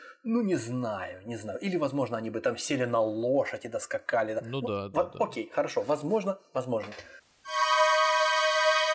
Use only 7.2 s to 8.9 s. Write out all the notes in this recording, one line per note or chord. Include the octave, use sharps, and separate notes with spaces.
D#5 B5 C#6 G6